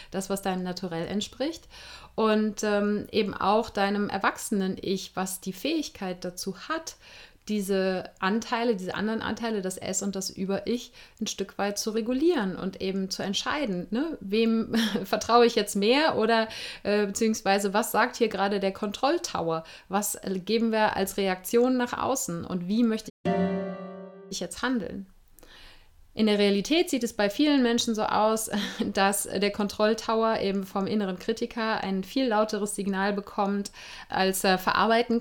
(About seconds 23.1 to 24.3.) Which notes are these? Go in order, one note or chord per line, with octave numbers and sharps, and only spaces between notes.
F#3 G4 D5 E5 F5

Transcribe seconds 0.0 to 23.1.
das, was deinem Naturell entspricht und ähm, eben auch deinem Erwachsenen-Ich, was die Fähigkeit dazu hat, diese Anteile, diese anderen Anteile, das S und das Über-Ich, ein Stück weit zu regulieren und eben zu entscheiden, ne? wem vertraue ich jetzt mehr oder äh, beziehungsweise was sagt hier gerade der Kontrolltower? Was geben wir als Reaktion nach außen und wie möchte